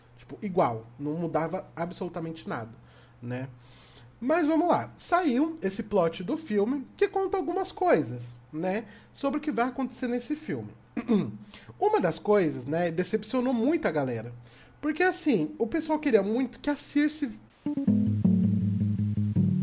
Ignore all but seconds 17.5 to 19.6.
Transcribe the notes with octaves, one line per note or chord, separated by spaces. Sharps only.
D4
C#4
G#2 G#3 B3
G#2
G#2 F#3 A3
G#2
G#2
G#2
G#2
G#2
G#2 D3 F#3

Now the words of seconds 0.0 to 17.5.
Tipo, igual. Não mudava absolutamente nada, né? Mas vamos lá. Saiu esse plot do filme que conta algumas coisas, né? Sobre o que vai acontecer nesse filme. Uma das coisas, né, decepcionou muito a galera. Porque assim, o pessoal queria muito que a Circe